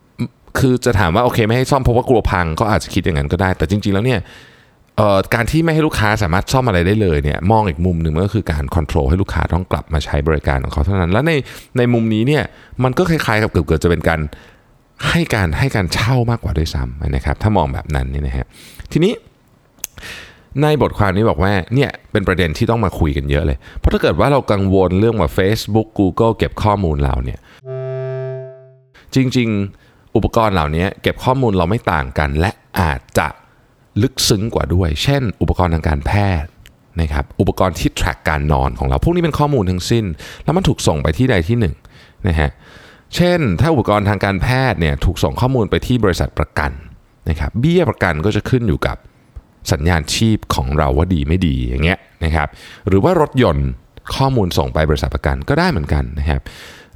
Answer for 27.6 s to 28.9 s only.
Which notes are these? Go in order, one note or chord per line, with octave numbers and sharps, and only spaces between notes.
C3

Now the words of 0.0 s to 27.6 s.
คือจะถามว่าโอเคไม่ให้ซ่อมเพราะว่ากลัวพังก็อาจจะคิดอย่างนั้นก็ได้ แต่จริง ๆแล้วเนี่ยการที่ไม่ให้ลูกค้าสามารถซ่อมอะไรได้เลยเนี่ยมองอีกมุมหนึ่งมันก็คือการควบคุมให้ลูกค้าต้องกลับมาใช้บริการของเขาเท่านั้น แล้วในในมุมนี้เนี่ยมันก็คล้ายๆกับเกือบๆจะเป็นการให้การให้การเช่ามากกว่าด้วยซ้ำนะครับ ถ้ามองแบบนั้นนี่นะฮะทีนี้ ในบทความนี้บอกว่าเนี่ยเป็นประเด็นที่ต้องมาคุยกันเยอะเลย เพราะถ้าเกิดว่าเรากังวลเรื่องว่า Facebook Google เก็บข้อมูลเราเนี่ย